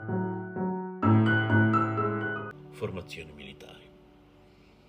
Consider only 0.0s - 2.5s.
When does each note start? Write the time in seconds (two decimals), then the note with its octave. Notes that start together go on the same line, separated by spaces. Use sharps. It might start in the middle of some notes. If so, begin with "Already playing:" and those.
Already playing: A2 F#6
0.08 F#3
0.56 F#3
1.02 A2 E6
1.26 F#6
1.50 A2 F#6
1.73 E6
1.97 G#3 E6
2.21 F#6
2.36 D#6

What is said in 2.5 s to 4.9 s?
formazioni militari.